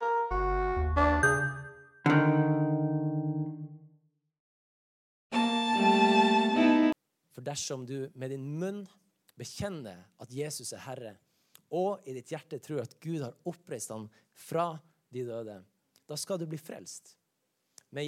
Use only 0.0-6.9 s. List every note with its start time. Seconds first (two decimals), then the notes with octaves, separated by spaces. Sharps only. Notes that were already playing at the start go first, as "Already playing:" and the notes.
0.01 A#4
0.31 G1 F#4
0.77 D#2
0.96 D4
1.23 C#3 G#4 G6
2.06 D3 D#3
5.32 A#3 A5
5.74 G3 A3 A#3
6.52 B3 D#4 E4